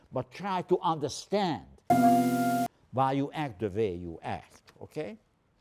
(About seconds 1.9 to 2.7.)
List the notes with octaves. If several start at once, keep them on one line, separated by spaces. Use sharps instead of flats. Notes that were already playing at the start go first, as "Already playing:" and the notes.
Already playing: C3 F3 B3 F5